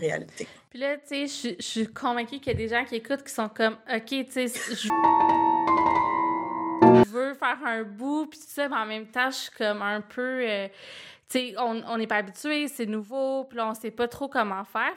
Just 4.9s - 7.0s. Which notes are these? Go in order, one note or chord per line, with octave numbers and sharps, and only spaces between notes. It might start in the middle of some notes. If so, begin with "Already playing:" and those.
Already playing: A5 C#6
A#5
A5
A#5
C6
B5
A#5
B5
B2 F#3 A#3 A5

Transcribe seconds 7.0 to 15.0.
veux faire un bout, puis tout ça, mais en même temps, je suis comme un peu sais, on n'est pas habitué, c'est nouveau, puis on sait pas trop comment faire.